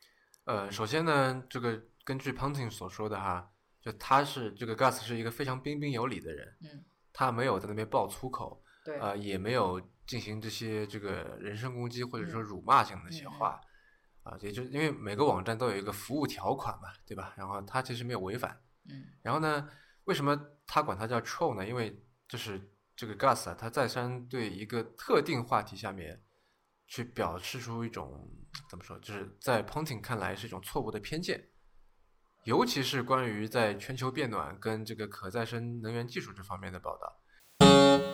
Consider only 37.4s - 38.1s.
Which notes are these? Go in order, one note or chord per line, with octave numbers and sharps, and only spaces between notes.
C#3